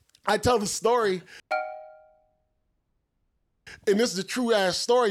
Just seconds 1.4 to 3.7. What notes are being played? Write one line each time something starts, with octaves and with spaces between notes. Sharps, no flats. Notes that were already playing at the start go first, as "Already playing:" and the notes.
D#5 F#5 G5 F6 D7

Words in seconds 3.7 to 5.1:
and this is a true ass story.